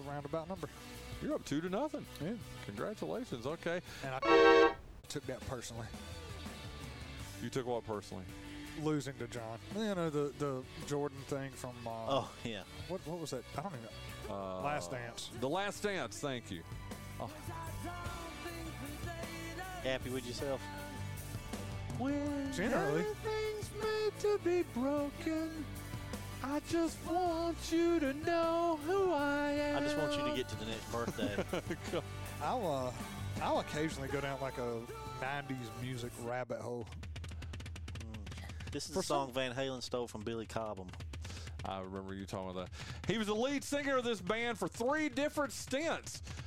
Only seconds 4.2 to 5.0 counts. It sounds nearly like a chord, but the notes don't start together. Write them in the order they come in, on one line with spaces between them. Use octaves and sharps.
C#5 E4 A#4 G4